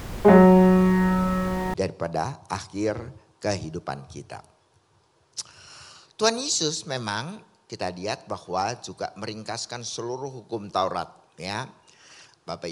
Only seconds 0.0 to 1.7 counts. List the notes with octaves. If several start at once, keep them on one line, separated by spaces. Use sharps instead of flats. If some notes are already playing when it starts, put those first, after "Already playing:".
G#3
F#3